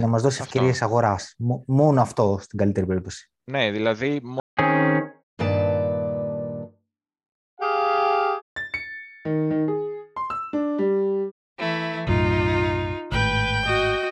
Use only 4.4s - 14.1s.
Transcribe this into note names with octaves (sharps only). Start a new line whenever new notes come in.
D#3 C4 C#4 G#4
G2 A#2 D#3 B4 D5 A5
G4 G#4 F5
A6
C#7
D#3
D#3
G#4
C6
E6
D4
G3
E3 A3 E4
B1 F#2 A2 D#4 F4
G#1 A2 B4 G5 G6
F#4 D#5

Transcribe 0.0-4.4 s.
να μας δώσει ευκαιρίες αγοράς. Μόνο αυτό στην καλύτερη περίπτωση. Ναι, δηλαδή μόνο...